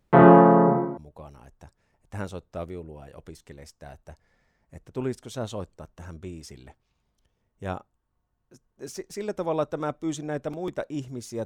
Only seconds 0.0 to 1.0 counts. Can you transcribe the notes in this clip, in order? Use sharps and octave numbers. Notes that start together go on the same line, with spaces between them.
C#3 F3 A3